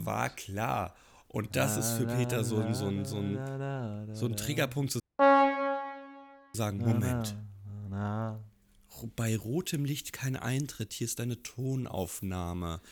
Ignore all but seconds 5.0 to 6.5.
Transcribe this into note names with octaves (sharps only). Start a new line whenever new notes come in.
C#4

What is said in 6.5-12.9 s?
sagen, Moment, Na, bei rotem Licht kein Eintritt, hier ist eine Tonaufnahme.